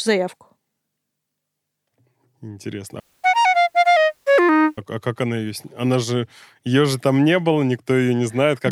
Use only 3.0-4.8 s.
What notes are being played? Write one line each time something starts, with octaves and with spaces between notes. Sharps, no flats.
F#5
A#5
F#5
F5
F5
F5
D#5
C#5
F4
D#4